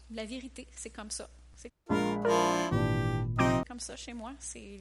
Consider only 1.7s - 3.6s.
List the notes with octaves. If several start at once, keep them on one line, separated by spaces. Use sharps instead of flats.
A#1 G#3 F4 A#4 B5
F3 E4 A#4 D5
G#1 A#2 E3 D4 G4
C3 F3 C4 D#4 D#5 D6 G6 D7